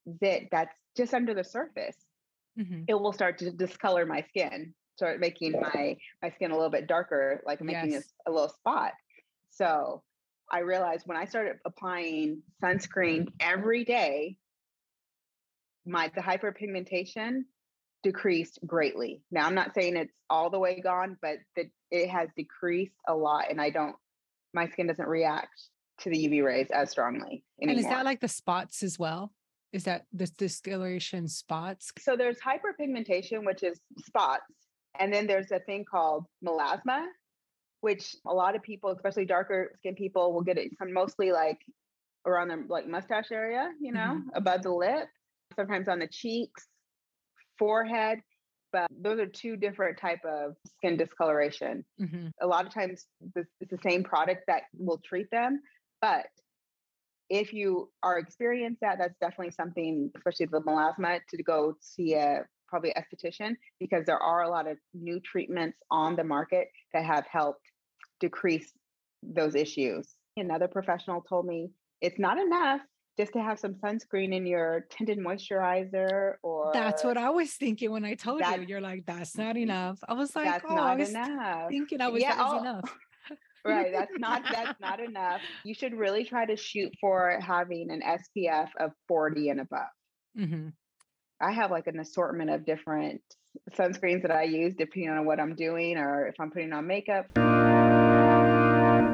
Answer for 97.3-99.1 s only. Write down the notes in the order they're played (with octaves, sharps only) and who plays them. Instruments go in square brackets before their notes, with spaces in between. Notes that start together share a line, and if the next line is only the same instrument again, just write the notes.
[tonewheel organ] A#2 A#3 D4 D#4 F4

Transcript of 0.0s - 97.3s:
zit that's just under the surface, mm-hmm. it will start to discolor my skin, start making my my skin a little bit darker, like making yes. a, a little spot. So I realized when I started applying sunscreen every day, my the hyperpigmentation decreased greatly. Now I'm not saying it's all the way gone, but that it has decreased a lot and I don't my skin doesn't react to the UV rays as strongly anymore. And is that like the spots as well? Is that the discoloration spots? So there's hyperpigmentation, which is spots. And then there's a thing called melasma, which a lot of people, especially darker skin people, will get it from mostly like around the like mustache area, you know, mm-hmm. above the lip, sometimes on the cheeks, forehead. But those are two different type of skin discoloration. Mm-hmm. A lot of times this, it's the same product that will treat them. But if you are experiencing that, that's definitely something, especially the melasma, to go see a probably esthetician because there are a lot of new treatments on the market that have helped decrease those issues. Another professional told me it's not enough just to have some sunscreen in your tinted moisturizer or that's what I was thinking when I told you. You're like, that's not enough. I was like, that's oh, not I was enough. Thinking I was, yeah, oh, enough. right. That's not that's not enough. You should really try to shoot for having an SPF of 40 and above. Mm-hmm. I have like an assortment of different sunscreens that I use depending on what I'm doing or if I'm putting on makeup